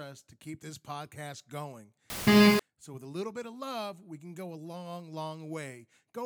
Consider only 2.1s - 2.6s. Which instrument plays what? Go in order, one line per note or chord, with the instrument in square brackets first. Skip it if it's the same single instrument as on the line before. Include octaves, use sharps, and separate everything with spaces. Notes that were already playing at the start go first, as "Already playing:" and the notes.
[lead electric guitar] G#3